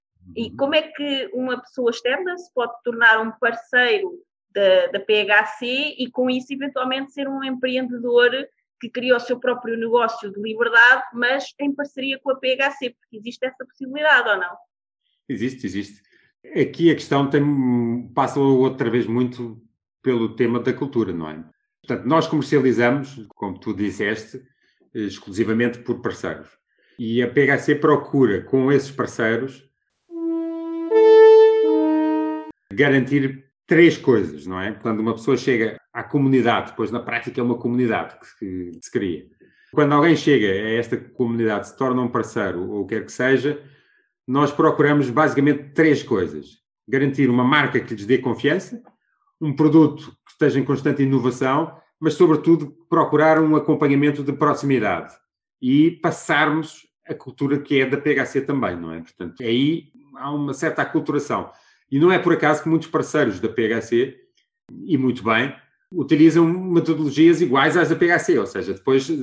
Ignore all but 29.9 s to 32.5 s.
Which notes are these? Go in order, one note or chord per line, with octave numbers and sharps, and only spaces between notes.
E4
A4
D#4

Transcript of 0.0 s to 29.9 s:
E uhum. como é que uma pessoa externa se pode tornar um parceiro da, da PHC e com isso eventualmente ser um empreendedor que cria o seu próprio negócio de liberdade, mas em parceria com a PHC, porque existe essa possibilidade ou não? Existe, existe. Aqui a questão tem, passa outra vez muito pelo tema da cultura, não é? Portanto, nós comercializamos, como tu disseste, exclusivamente por parceiros. E a PHC procura, com esses parceiros,